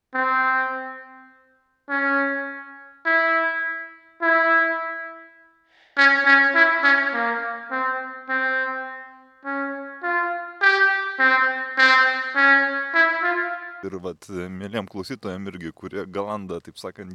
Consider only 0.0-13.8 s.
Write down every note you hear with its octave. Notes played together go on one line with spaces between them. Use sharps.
C4
C#4
E4
E4
C#4
C#4
E4
C#4
A#3
C4
C4
C#4
F4
G4
C4
C4
C#4
E4
F4